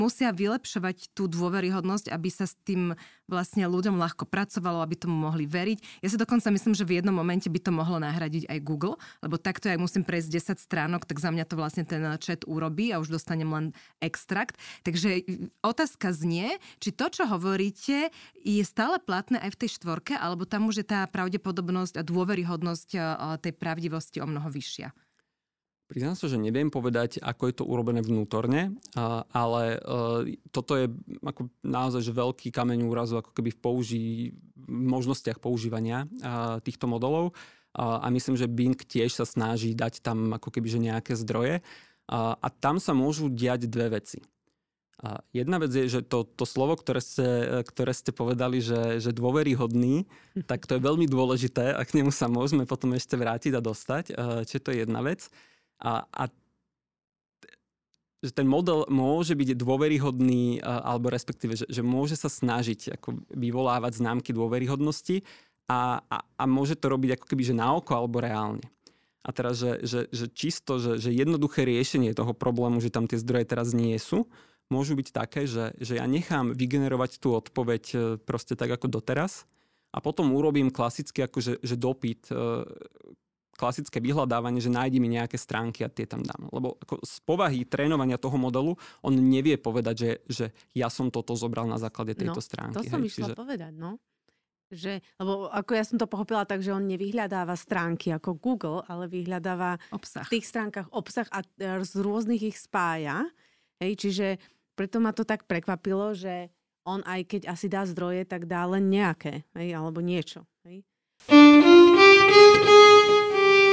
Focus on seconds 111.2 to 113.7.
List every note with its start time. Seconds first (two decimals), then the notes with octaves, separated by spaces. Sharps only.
111.30 D4
111.64 F4
111.97 G4
112.31 G#4
112.65 G#4
113.33 G4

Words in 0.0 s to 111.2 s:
musia vylepšovať tú dôveryhodnosť, aby sa s tým vlastne ľuďom ľahko pracovalo, aby tomu mohli veriť. Ja si dokonca myslím, že v jednom momente by to mohlo nahradiť aj Google, lebo takto, ak musím prejsť 10 stránok, tak za mňa to vlastne ten chat urobí a už dostanem len extrakt. Takže otázka znie, či to, čo hovoríte, je stále platné aj v tej štvorke, alebo tam už je tá pravdepodobnosť a dôveryhodnosť tej pravdivosti o mnoho vyššia? Priznám sa, že neviem povedať, ako je to urobené vnútorne, ale e, toto je ako naozaj že veľký kameň úrazu ako keby v, použi- možnostiach používania týchto modelov. A myslím, že Bing tiež sa snaží dať tam ako keby že nejaké zdroje. A tam sa môžu diať dve veci. A jedna vec je, že to, to slovo, ktoré ste, ktoré ste povedali, že, že dôveryhodný, tak to je veľmi dôležité a k nemu sa môžeme potom ešte vrátiť a dostať. Čiže to je jedna vec. A, a že ten model môže byť dôveryhodný, alebo respektíve, že, že môže sa snažiť ako vyvolávať známky dôveryhodnosti a, a, a môže to robiť ako keby že na oko alebo reálne. A teraz, že, že, že čisto, že, že jednoduché riešenie toho problému, že tam tie zdroje teraz nie sú, môžu byť také, že, že ja nechám vygenerovať tú odpoveď e, proste tak ako doteraz a potom urobím klasicky akože že dopyt, e, klasické vyhľadávanie, že nájdi mi nejaké stránky a tie tam dám. Lebo ako z povahy trénovania toho modelu on nevie povedať, že, že ja som toto zobral na základe tejto no, stránky. To som hej, išla čiže... povedať, no. Že, lebo ako ja som to pochopila tak, že on nevyhľadáva stránky ako Google, ale vyhľadáva obsah. v tých stránkach obsah a z rôznych ich spája. Hej, čiže preto ma to tak prekvapilo, že on aj keď asi dá zdroje, tak dá len nejaké, hej, alebo niečo. Hej.